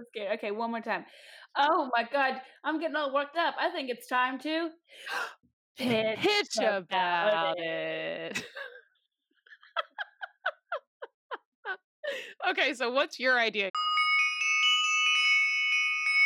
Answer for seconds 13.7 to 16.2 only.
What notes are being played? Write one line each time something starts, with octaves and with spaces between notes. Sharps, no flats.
D#6
C#7
D#7
E7
F#7
E7
D#7
C#7
D#7
D#7
C#7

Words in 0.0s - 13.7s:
Good. Okay, one more time. Oh my god, I'm getting all worked up. I think it's time to pitch, Pitch about about it. okay, so what's your idea?